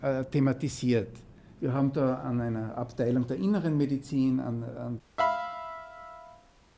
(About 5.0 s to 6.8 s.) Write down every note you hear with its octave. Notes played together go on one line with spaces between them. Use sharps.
E5 F5 B5